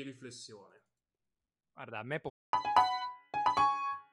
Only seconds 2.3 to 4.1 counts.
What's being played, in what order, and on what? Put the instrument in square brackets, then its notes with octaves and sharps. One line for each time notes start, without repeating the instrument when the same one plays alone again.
[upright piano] B5
G#5
F#5 B5
G#5
B5
G#5 C#6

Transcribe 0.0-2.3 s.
riflessione. Guarda, a me può